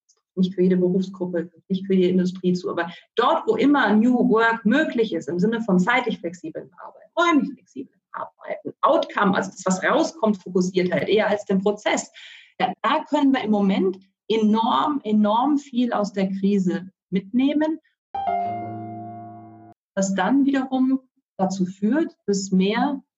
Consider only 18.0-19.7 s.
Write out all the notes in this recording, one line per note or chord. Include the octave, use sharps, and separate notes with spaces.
G5
G3 F5
A2
A2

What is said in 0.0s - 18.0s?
nicht für jede Berufsgruppe, nicht für jede Industrie zu, aber dort, wo immer New Work möglich ist, im Sinne von zeitlich flexiblen Arbeiten, räumlich flexiblen Arbeiten, Outcome, also das, was rauskommt, fokussiert halt eher als den Prozess. Ja, da können wir im Moment enorm, enorm viel aus der Krise mitnehmen,